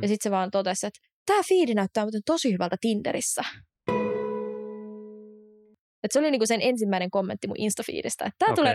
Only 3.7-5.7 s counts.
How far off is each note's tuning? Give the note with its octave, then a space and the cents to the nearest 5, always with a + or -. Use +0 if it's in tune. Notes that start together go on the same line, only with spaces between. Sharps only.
G#3 +40 B4 +0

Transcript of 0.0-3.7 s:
Ja sitten se vaan totesi, että tämä fiidi näyttää muuten tosi hyvältä Tinderissä.